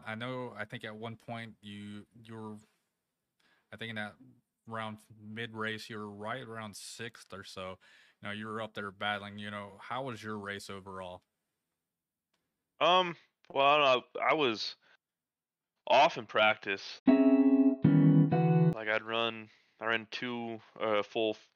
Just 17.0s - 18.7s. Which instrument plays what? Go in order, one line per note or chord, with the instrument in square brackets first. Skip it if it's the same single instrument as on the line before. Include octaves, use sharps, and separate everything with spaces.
[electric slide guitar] C4 C#4 G#4 E5 A#5
D#3 E3 G3 B3 C#4
D3 E3 F#4 B4 F#5